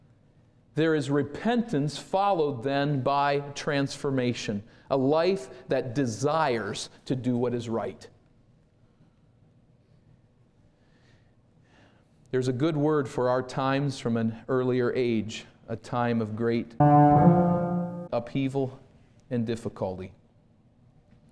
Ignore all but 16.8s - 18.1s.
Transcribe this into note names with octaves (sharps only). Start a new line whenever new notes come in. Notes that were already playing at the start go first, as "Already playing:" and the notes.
Already playing: D3
F3